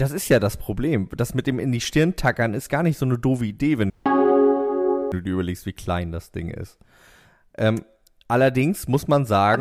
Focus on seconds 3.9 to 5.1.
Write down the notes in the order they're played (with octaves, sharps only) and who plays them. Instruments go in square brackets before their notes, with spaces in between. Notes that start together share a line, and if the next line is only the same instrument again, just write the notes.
[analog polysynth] C#4 F#4 G#4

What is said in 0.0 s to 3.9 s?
Das ist ja das Problem. Das mit dem in die Stirn tackern ist gar nicht so eine doofe Idee, wenn